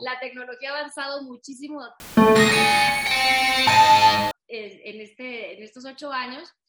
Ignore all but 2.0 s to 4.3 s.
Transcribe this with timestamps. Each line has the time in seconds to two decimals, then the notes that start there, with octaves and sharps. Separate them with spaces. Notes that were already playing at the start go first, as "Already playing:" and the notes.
2.17 A3
2.36 D2 G#4 A#6
2.52 D5 G#5 C#7
3.07 C5 G5
3.67 G#2 D#5 A5